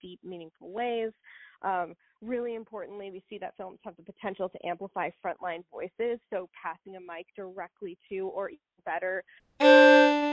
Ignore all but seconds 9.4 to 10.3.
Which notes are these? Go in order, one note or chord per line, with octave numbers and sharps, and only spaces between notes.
D4 C5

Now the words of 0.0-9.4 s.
deep, meaningful ways. Um, really importantly, we see that films have the potential to amplify frontline voices, so passing a mic directly to, or even better,